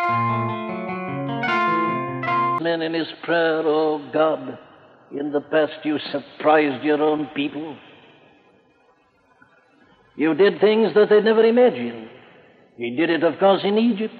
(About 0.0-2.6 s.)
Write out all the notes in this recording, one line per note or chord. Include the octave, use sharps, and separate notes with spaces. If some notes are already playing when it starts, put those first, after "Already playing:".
Already playing: F4 F5
A#2
A3
A3
F#3
F#3
C#3
A#3
F#5
A3 F4 F5
E3
C3
C3
E5
A#3 F4 F5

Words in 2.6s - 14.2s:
man in his prayer, oh God, in the past you surprised your own people. You did things that they never imagined. He did it, of course, in Egypt.